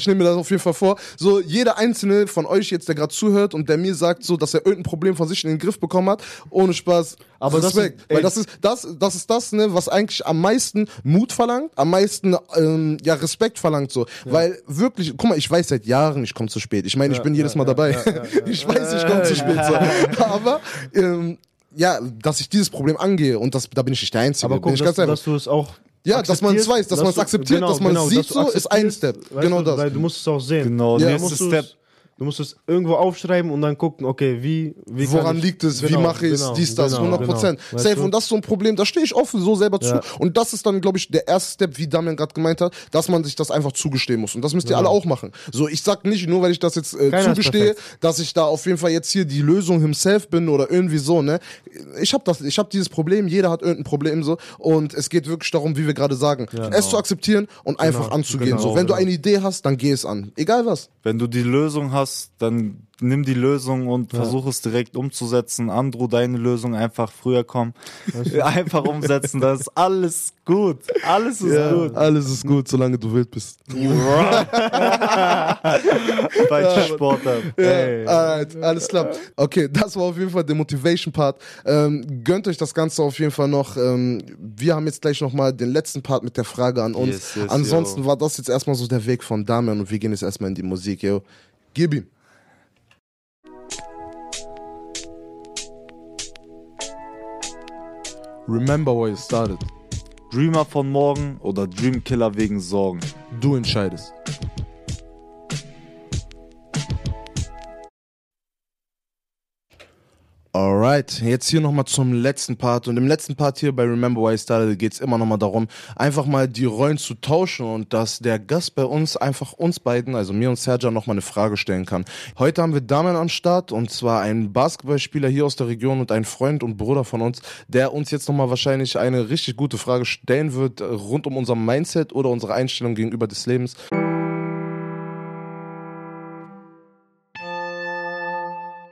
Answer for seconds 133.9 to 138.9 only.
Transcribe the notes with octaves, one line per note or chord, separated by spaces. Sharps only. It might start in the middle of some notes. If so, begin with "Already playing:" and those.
E3 G3 C#7
F3 A5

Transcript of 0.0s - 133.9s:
Ich nehme mir das auf jeden Fall vor. So, jeder einzelne von euch jetzt, der gerade zuhört und der mir sagt, so, dass er irgendein Problem von sich in den Griff bekommen hat, ohne Spaß. Aber das Respekt. ist- ey. Weil das ist das, das ist das, ne, was eigentlich am meisten Mut verlangt, am meisten ähm, ja Respekt verlangt so. Weil wirklich, guck mal, ich weiß seit Jahren, ich komme zu spät. Ich meine, ich bin jedes Mal dabei. ich weiß, ich komme zu spät. So. Aber ähm, ja, dass ich dieses Problem angehe und das, da bin ich nicht der Einzige. aber bin guck, ich dass, ganz dass du es auch Ja, dass man es weiß, dass man es akzeptiert, dass man es sieht, dass du so, ist ein Step. weißt Genau du, das. Weil du musst es auch sehen. Genau, Ja, nächster Step. Du musst es irgendwo aufschreiben und dann gucken, okay, wie, wie kann Woran ich, liegt es? Wie Genau, mache ich es? genau, dies, das, genau, 100 Prozent. genau. Weißt Safe. du? Und das ist so ein Problem, da stehe ich offen so selber zu. Ja. Und das ist dann, glaube ich, der erste Step, wie Damian gerade gemeint hat, dass man sich das einfach zugestehen muss. Und das müsst ihr alle auch machen. So, ich sag nicht, nur weil ich das jetzt äh, zugestehe, dass ich da auf jeden Fall jetzt hier die Lösung himself bin oder irgendwie so, ne? Ich habe das, ich habe dieses Problem, jeder hat irgendein Problem so. Und es geht wirklich darum, wie wir gerade sagen, es zu akzeptieren und einfach anzugehen. genau, so, wenn du genau. eine Idee hast, dann geh es an. Egal was. Wenn du die Lösung hast, dann nimm die Lösung und versuch es direkt umzusetzen. Andrew, deine Lösung einfach früher kommen. Einfach umsetzen, das ist alles gut. Alles ist gut. alles ist gut, solange du wild bist. Bei Sportart. Ey. Alright, alles klar. Okay, das war auf jeden Fall der Motivation-Part. Ähm, gönnt euch das Ganze auf jeden Fall noch. Ähm, wir haben jetzt gleich nochmal den letzten Part mit der Frage an uns. Yes, yes, Ansonsten yo. war das jetzt erstmal so der Weg von Damian und wir gehen jetzt erstmal in die Musik, yo. Gib ihm. Remember where you started. Dreamer von morgen oder Dreamkiller wegen Sorgen. Du entscheidest. Alright, jetzt hier nochmal zum letzten Part. Und im letzten Part hier bei Remember Why I Started geht es immer nochmal darum, einfach mal die Rollen zu tauschen und dass der Gast bei uns einfach uns beiden, also mir und Sergio, nochmal eine Frage stellen kann. Heute haben wir Damian am Start und zwar ein Basketballspieler hier aus der Region und ein Freund und Bruder von uns, der uns jetzt nochmal wahrscheinlich eine richtig gute Frage stellen wird äh, rund um unser Mindset oder unsere Einstellung gegenüber des Lebens.